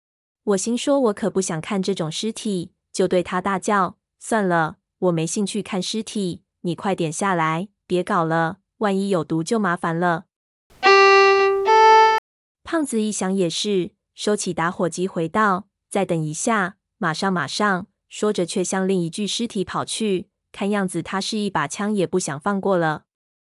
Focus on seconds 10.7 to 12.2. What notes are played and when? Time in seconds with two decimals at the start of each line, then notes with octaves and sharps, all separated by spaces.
10.83 G4
11.66 A4